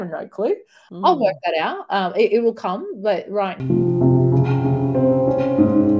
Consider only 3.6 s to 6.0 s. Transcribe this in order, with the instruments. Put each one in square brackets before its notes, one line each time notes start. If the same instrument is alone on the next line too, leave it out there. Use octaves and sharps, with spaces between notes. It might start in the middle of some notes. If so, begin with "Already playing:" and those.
Already playing: [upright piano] C3
F3
C3
C#3
C#3
C4
C#4
G#2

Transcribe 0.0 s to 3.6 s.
have no clue mm. i'll work that out um, it, it, will come but right